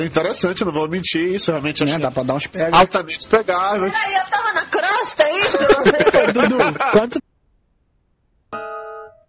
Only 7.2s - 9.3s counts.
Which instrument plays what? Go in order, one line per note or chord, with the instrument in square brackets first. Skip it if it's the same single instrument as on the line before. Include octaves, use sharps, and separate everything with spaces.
[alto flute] A4 [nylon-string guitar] D#5 E5 [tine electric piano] G#5 F6 F#6 [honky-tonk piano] D#6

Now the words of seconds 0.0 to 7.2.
interessante, não vou mentir, isso realmente Né? Dá pra dar uns pega. altamente pegável. Peraí, eu tava na crosta, é isso? Dudu, quanto